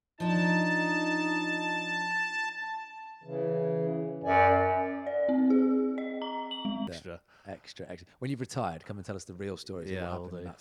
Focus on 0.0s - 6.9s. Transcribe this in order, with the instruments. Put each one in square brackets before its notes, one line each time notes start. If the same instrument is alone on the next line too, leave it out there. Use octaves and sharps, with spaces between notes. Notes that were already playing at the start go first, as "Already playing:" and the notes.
[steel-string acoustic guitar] F3 D4 [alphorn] D#4 [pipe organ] A5
[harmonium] C#3 E3
[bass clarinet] F#2 [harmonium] D5 G#5
[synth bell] D5
C4
G#4
D#5
A#5
F#7
G#3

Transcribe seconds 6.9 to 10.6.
extra. extra, extra. When you've retired, come and tell us the real stories Yeah, of what happened that